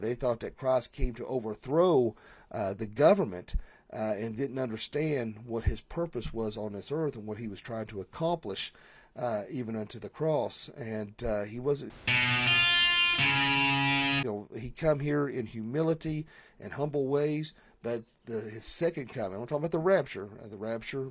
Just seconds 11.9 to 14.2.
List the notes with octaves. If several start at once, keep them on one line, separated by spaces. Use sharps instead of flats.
B2
F4
C#3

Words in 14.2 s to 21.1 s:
You know, he come here in humility and humble ways, but the, his second coming, I'm talking about the rapture, the rapture,